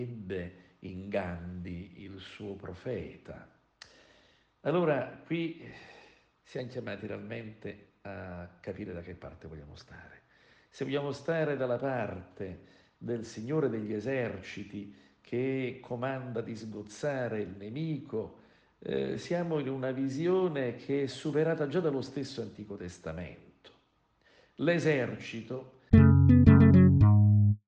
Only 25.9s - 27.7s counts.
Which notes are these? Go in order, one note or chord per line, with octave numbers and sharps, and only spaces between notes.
F#2 C#3 A3
B3
F#2 C#3 A3
A3
F#3
G#2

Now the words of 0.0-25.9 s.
ebbe in Gandhi il suo profeta. Allora qui siamo chiamati realmente a capire da che parte vogliamo stare se vogliamo stare dalla parte del Signore degli eserciti che comanda di sgozzare il nemico, eh, siamo in una visione che è superata già dallo stesso Antico Testamento. L'esercito,